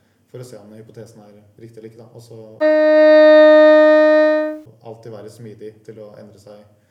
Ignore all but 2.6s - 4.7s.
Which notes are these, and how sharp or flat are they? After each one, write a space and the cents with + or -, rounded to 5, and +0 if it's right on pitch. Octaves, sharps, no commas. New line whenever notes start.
D#4 -25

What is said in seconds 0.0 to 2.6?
for å se om hypotesen er riktig eller ikke. da. Og så